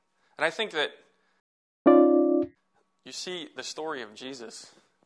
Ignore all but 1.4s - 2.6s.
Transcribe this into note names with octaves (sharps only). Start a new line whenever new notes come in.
C#4 D#4 F4 D5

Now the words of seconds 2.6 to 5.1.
you see the story of Jesus